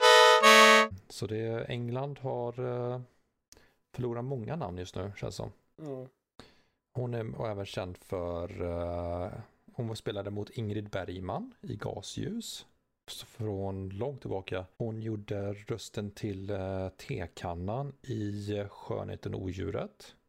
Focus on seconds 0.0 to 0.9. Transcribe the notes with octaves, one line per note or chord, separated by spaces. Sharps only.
A4 B4 D#5
A3 C#5 D#5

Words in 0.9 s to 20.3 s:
så det, England har förlorat många namn just nu känns som. Ja. Hon är även känd för, hon spelade mot Ingrid Bergman i Gasljus. Från långt tillbaka. Hon gjorde rösten till uh, tekannan i eh, Skönheten och odjuret.